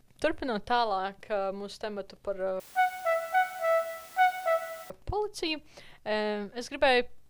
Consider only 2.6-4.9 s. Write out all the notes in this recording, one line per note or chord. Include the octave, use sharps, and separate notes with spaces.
F#5
E5
F#5
E5
F#5
E5